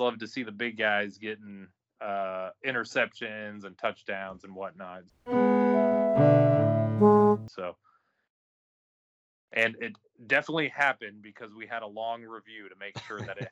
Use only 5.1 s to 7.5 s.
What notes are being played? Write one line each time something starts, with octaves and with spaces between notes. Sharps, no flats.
G#3 B3
E5
B2 D3
A2
G#3